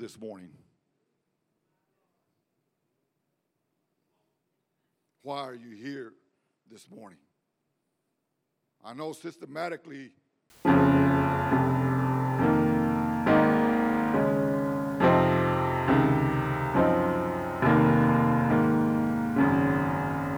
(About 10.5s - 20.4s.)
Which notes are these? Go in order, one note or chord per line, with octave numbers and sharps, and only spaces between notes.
F#1 F2 C#3 F3
F1 F2 C3
F2 D#3 A#3
G#1 G#2 D#3 A#3 D#4
D#2 C#3 G#3 C#4
F2 C3 F3 C4 D#4
C#2 C3 D#3
F#2 F3 C4 D#4
F1 D#2 D#3 A#3
G#2 D#3 A#3
G#1 F#2 C#3